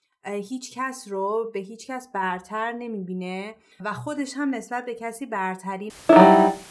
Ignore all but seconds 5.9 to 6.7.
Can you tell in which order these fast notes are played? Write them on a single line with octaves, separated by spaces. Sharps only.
E4 D#4 F#3 G3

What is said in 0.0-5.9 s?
هیچ کس رو به هیچ کس برتر نمی‌بینه و خودش هم نسبت به کسی برتری